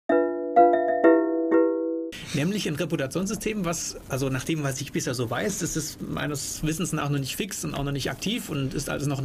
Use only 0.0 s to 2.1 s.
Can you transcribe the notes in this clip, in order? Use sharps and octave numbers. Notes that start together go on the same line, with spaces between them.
D4 F4 B4 E5
D4 F4 B4 F5
E5
E5
E4 G4 B4 E5
E4 G4 B4